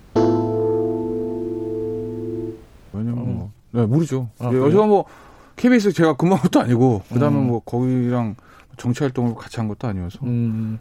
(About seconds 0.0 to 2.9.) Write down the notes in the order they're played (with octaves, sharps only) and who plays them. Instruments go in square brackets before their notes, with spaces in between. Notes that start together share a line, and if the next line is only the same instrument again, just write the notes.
[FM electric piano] A2 B3 E4 F4 A4